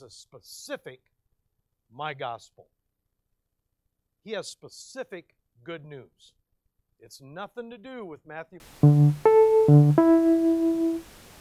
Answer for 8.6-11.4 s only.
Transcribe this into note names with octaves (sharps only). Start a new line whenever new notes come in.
D3
A4
D3
E4